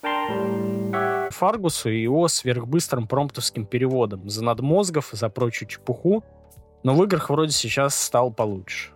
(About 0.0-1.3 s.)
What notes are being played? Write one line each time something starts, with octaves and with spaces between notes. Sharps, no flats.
D4 A#4 G5 A5 A#5 C6
A2 G3
G4 C#5 E5 F#5